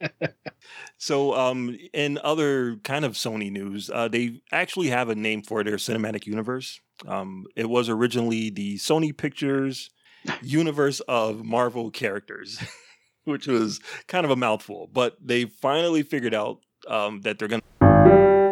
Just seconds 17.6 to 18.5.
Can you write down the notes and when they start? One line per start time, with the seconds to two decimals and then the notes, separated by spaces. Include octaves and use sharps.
17.81 G#1
18.05 G3